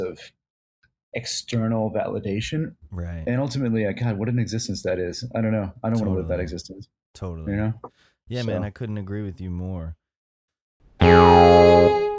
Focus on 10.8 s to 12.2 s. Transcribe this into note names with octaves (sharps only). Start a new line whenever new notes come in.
F2 G#4